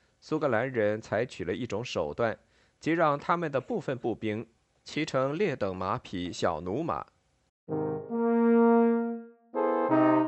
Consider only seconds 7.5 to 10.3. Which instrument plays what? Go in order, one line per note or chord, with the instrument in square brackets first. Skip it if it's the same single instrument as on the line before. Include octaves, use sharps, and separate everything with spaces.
[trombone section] G#2 C3 D#3
A#3
B3 E4 G#4 A4 C5
C3 D#4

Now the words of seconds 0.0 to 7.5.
苏格兰人采取了一种手段，即让他们的部分步兵骑乘劣等马匹小弩马。